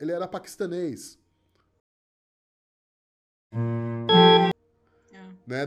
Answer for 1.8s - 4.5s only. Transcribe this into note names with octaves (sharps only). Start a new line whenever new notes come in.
A#2
F3 G4 A4 G#6